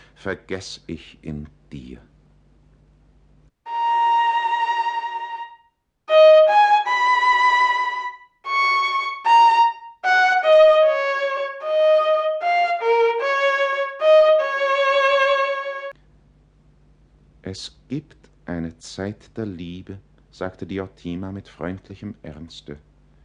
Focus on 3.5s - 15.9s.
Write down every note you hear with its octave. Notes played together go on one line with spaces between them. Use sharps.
A#5
D#5
G#5
B5
C#6
A#5
F#5
D#5
C#5
D#5
F5
A#4
C#5
D#5
C#5